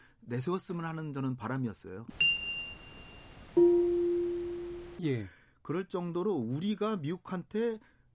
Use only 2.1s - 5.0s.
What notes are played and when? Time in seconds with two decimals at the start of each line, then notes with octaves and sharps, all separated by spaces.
2.21 F7
3.57 F4